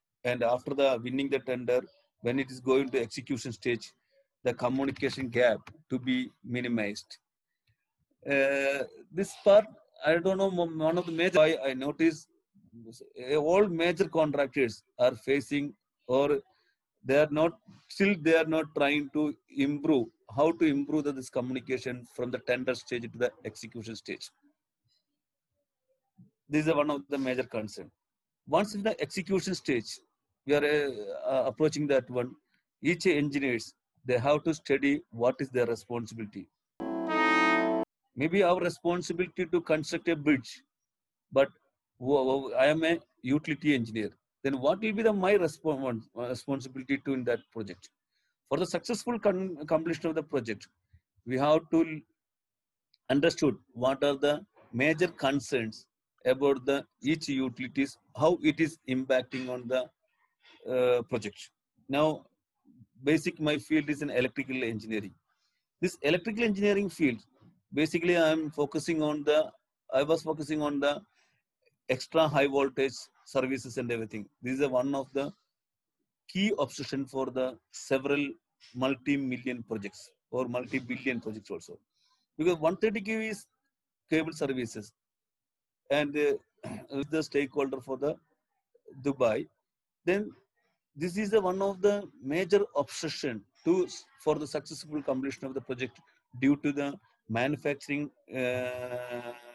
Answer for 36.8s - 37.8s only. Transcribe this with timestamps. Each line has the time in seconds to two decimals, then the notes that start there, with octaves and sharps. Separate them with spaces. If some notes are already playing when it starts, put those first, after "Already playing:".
Already playing: F#3 A3 C4 E4
37.09 F#3 A3 C4 D#4 E4 A4